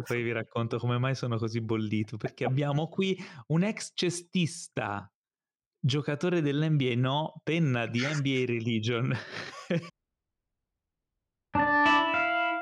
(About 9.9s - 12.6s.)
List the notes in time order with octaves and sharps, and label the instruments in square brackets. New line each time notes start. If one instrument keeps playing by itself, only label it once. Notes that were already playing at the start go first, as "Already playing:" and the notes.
[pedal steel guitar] D4 D5
[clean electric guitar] E4
[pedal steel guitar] F5